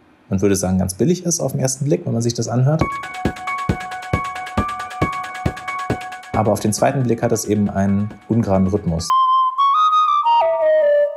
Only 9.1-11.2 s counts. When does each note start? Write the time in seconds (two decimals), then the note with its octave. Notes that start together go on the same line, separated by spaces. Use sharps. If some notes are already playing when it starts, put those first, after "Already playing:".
Already playing: C6
9.58 C#6
9.74 D#6
9.91 D#6
10.08 D6
10.25 A#5
10.41 E5
10.58 E5
10.62 D#5
10.82 D5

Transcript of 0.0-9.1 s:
man würde sagen, ganz billig ist auf den ersten Blick, wenn man sich das anhört. Aber auf den zweiten Blick hat es eben einen ungeraden Rhythmus.